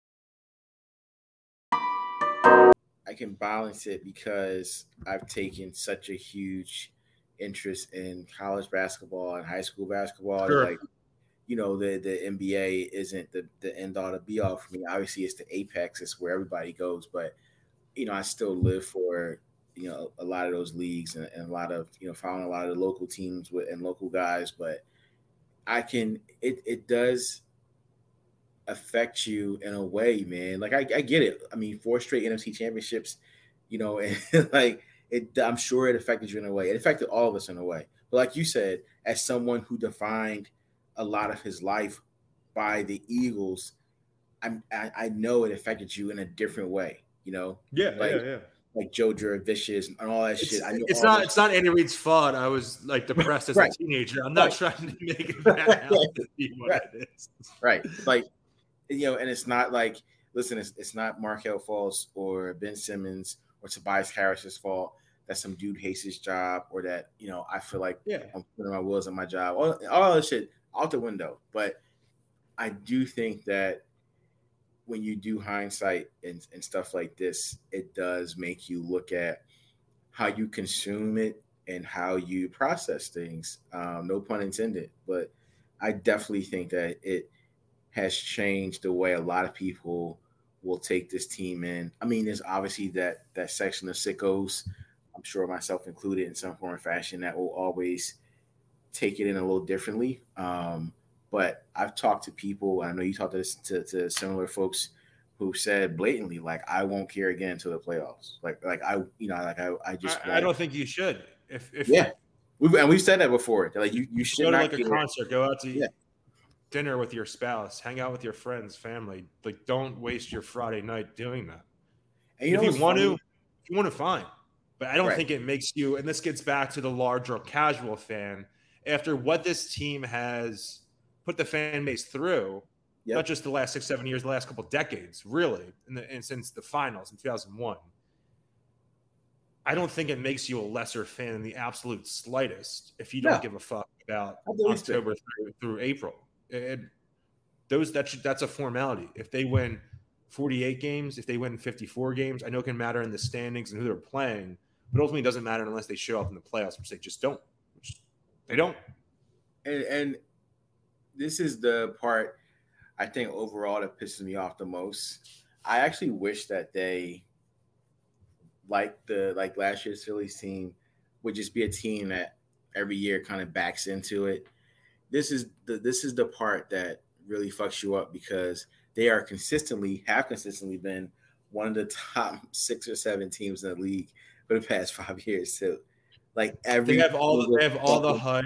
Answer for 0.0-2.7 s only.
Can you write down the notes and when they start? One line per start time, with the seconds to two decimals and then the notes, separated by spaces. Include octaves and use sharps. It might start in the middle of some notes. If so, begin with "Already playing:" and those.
1.72 B5 D6
2.21 D5
2.44 F#2 B2 D#4 C5